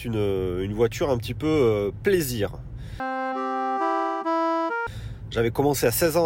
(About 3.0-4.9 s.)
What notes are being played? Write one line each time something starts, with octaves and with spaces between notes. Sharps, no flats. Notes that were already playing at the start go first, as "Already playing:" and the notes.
Already playing: C4 C5
G4
E4
E4
A#4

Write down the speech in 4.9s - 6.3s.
J'avais commencé à 16 ans